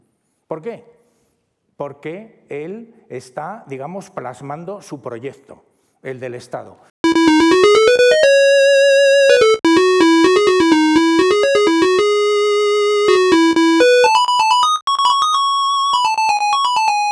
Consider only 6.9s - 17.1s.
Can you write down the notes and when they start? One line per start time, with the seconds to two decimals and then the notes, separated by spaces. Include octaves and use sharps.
7.04 E4
7.15 E4
7.28 D#4
7.40 E4
7.51 F#4
7.64 G#4
7.75 A4
7.88 B4
8.00 B4
8.11 D#5
8.23 C#5
9.30 B4
9.41 A4
9.65 E4
9.77 F#4
10.01 E4
10.24 F#4
10.36 G#4
10.48 F#4
10.60 E4
10.72 D#4
10.96 E4
11.19 F#4
11.31 G#4
11.43 C#5
11.54 G#4
11.67 E4
11.82 F#4
11.99 G#4
13.08 F#4
13.32 E4
13.56 E4
13.80 B4
14.04 A5
14.15 B5
14.28 B5
14.40 A5
14.51 B5
14.63 D#6
14.87 C#6
14.99 C#6
15.05 B5
15.11 C#6
15.22 D#6
15.33 C#6
15.93 B5
16.05 A5
16.18 A5
16.29 G#5
16.41 G#5
16.53 C#6
16.65 B5
16.76 A5
16.88 G#5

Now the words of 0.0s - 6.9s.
¿Por qué? Porque él está, digamos, plasmando su proyecto el del Estado.